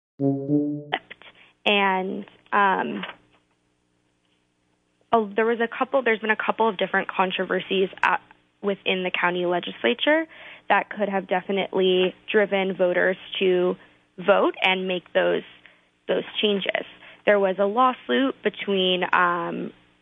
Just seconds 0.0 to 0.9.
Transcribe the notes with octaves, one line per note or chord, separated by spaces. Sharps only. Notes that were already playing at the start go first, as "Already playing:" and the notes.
C#3
D3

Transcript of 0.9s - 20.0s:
And um, oh, there was a couple, there's been a couple of different controversies at, within the county legislature that could have definitely driven voters to vote and make those those changes. There was a lawsuit between um,